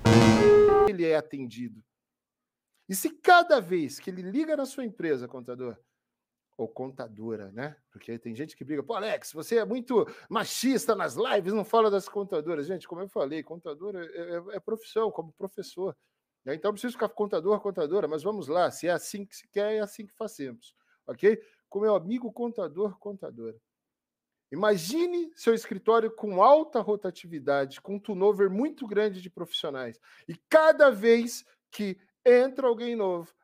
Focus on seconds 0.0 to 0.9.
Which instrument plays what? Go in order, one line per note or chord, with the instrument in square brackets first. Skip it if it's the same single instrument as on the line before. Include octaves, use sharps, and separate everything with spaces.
[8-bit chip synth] A2 [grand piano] A#4
[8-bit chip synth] A#2
A2
[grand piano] G#4
G4